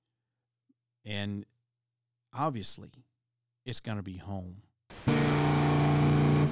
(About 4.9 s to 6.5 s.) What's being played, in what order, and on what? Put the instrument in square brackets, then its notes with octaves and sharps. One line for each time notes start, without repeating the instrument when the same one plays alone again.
[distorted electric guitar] D3 A#3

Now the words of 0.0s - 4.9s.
And obviously, it's going to be home